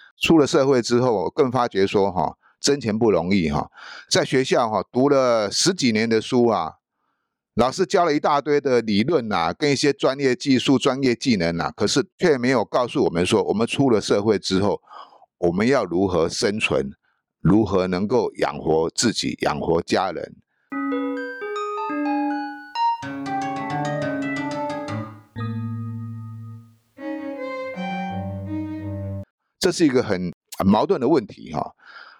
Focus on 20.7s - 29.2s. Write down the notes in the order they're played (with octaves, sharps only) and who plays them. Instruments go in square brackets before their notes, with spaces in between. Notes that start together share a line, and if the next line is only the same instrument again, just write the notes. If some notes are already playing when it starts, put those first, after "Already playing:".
[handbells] C#4
B4
G6
G#4
D#6
A5
D4
G#5
F#6
A#5
[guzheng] C#3
G4
C#5
A3
D3
D#5
C#3
E5
D4
A4
G#4
A2
[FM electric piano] A2 A#3 D#6
[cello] C#4 D#4
C5
F#3 G5
G2
D#4
G2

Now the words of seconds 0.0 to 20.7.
出了社会之后，我更发觉说哈，挣钱不容易哈，在学校哈读了十几年的书啊。老师教了一大堆的理论呐，跟一些专业技术、专业技能呐，可是却没有告诉我们说，我们出了社会之后，我们要如何生存，如何能够养活自己、养活家人，